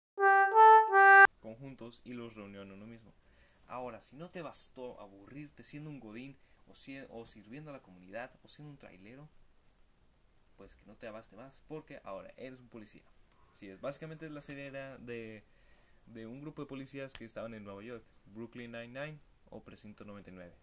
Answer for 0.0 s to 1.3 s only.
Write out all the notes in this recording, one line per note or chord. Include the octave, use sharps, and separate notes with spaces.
G4
A4
G4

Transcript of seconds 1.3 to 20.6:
conjuntos y los reunió en uno mismo. Ahora, si no te bastó aburrirte siendo un godín o, sirviendo a la comunidad o siendo un trailero, pues que no te abaste más porque ahora eres un policía. Sí, es básicamente la serie de, de un grupo de policías que estaban en Nueva York, Brooklyn Nine-Nine o Precinto 99,